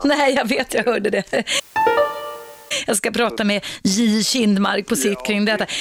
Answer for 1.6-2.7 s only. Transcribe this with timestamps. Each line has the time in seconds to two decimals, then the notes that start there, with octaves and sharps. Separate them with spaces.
1.76 A5
1.87 A#4
1.97 D5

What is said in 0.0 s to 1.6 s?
Nej, jag vet, jag hörde det.